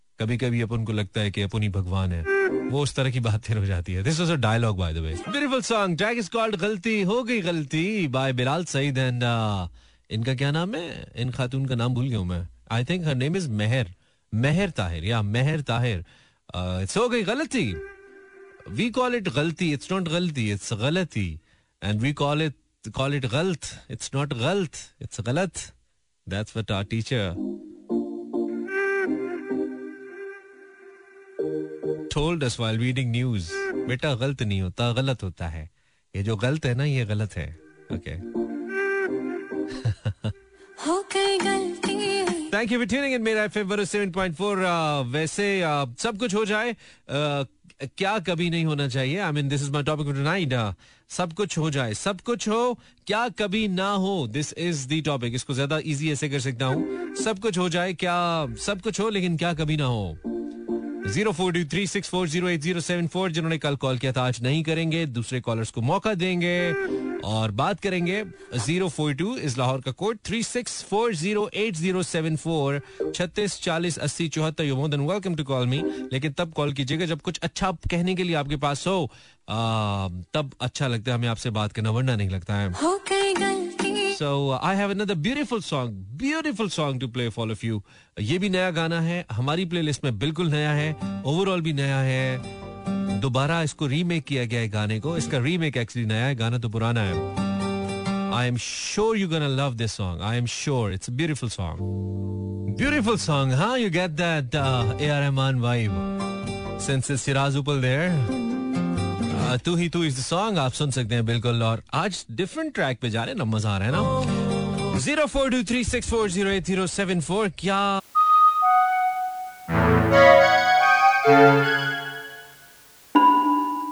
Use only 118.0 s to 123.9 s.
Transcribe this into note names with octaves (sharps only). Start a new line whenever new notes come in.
D#6
F#5
E2 A2
C#5 D#5 F5 B5 C#6
F#5 G#6 C#7
G5 C#6 D#6
C#3 A4 F5
F#6 G#6
D4 D#4 B5